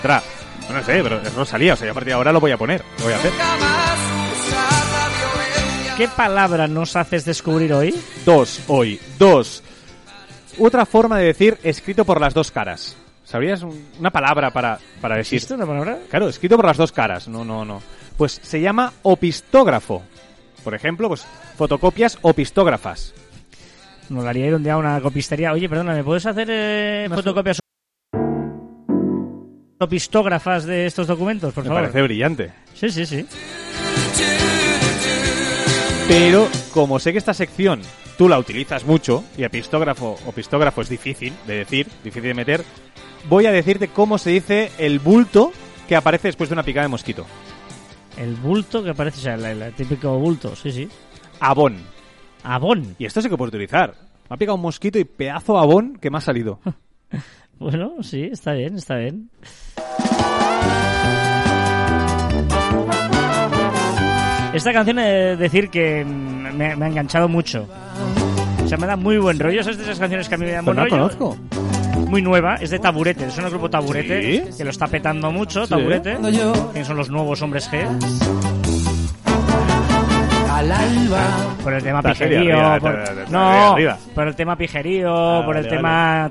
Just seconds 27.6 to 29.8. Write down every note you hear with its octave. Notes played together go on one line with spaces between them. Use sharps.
D2 D3 A#3 E4
G2 D3 F#3 B3 E4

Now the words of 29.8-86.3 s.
o pistógrafas de estos documentos, por Me favor? parece brillante. Sí, sí, sí. Pero como sé que esta sección tú la utilizas mucho y epistógrafo opistógrafo es difícil de decir, difícil de meter, voy a decirte cómo se dice el bulto que aparece después de una picada de mosquito. El bulto que aparece, o sea, el, el típico bulto, sí, sí. Abón. Abón. Y esto sí que puedo utilizar. Me ha picado un mosquito y pedazo abón que me ha salido. Bueno, sí, está bien, está bien. Esta canción he de decir que me, me ha enganchado mucho. O sea, me da muy buen rollo. ¿Sabes de esas canciones que a mí me dan Pues buen no la rollo? conozco. muy nueva, es de Taburete, es un grupo Taburete ¿Sí? que lo está petando mucho, Sí. Taburete, que son los nuevos hombres G, al alba por el tema pijerío, por- no, por el tema pijerío, Ah, por el tema